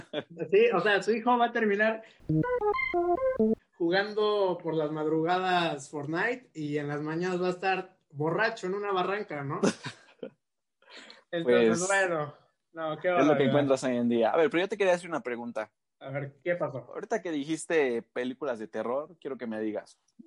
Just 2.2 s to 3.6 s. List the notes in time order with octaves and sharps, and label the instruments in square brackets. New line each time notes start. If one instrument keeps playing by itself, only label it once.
[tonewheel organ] D#3
B4
G#4
C6
F4
C5
A3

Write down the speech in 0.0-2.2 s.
sí, o sea, su hijo va a terminar